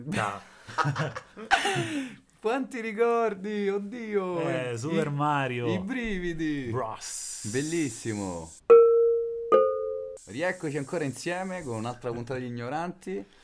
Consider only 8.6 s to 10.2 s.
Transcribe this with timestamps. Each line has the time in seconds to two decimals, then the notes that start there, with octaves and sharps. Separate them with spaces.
8.70 A#4
9.52 A4 C5